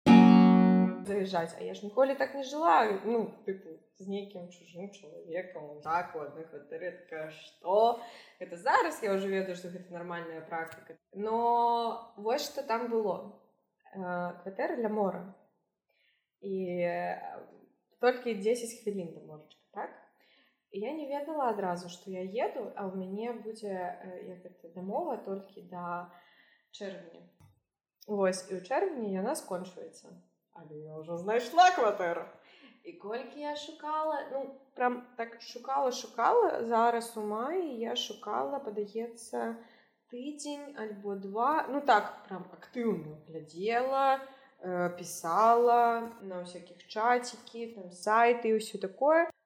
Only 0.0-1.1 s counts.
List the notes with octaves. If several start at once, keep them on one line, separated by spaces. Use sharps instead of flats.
F#3 A#3 C#4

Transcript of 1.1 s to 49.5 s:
заязджаць А я ж ніколі так не жыла. Ну тыпу, з нейкім чужым чалавекам так у адных рэдка што? Это зараз я ўжо ведаю што гэта нармальная практыка но вось што там было. Э, кватэры для мора. І толькі 10 хвілін да можачка так я не ведала адразу што я еду а ў мяне будзе як это дамова толькі да чэрвеня Вось і ў чэрвені яна скончваецца але я ўжо знайшла кватэру і колькі я шукала ну прям так шукала шукала зараз у маі я шукала падаецца тыдзень альбо два. Ну так прям актыўна глядзела э, пісала на ўсякіх чацікі там сайты і ўсё такое